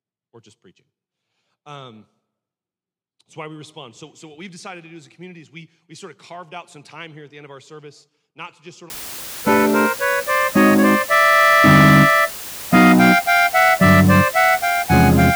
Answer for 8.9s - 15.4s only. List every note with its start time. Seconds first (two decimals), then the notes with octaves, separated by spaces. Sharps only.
9.46 A3 D4 G4 A4 B4
9.73 A#4 C5
10.00 B4 C#5
10.27 C5 D5
10.55 G#3 C4 D#4 F#4 C#5 D#5
10.78 C#5
10.83 C5 D5
11.10 D5 E5
11.64 D3 G3 C4 D#4
12.73 F#3 B3 D#4 F#4 D#5 F5
12.99 F5 G5
13.27 F5 G5
13.54 E5 F#5
13.81 G2 D3 F#3 D5 E5
14.08 C5 D5
14.35 E5 F#5
14.62 F5 G5
14.89 E2 C3 F3 G#3 C#4 F#5 G#5
15.18 F5 G5